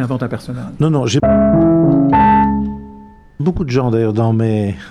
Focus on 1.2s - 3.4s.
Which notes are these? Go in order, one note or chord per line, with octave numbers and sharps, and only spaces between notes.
C#2 E5
E3
C#3
C#2 A5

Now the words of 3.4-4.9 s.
beaucoup de gens d'ailleurs dans mes,